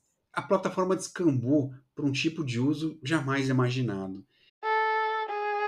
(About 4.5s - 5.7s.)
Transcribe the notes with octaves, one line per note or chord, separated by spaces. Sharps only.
A4
G#4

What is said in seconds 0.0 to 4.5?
a plataforma descambou para um tipo de uso jamais imaginado